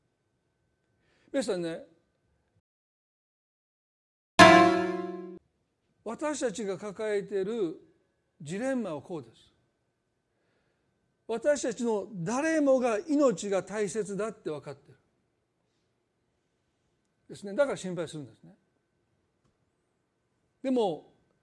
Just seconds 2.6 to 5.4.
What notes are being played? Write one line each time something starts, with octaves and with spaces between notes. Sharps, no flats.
F#3 E4 F4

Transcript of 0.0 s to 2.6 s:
皆さんね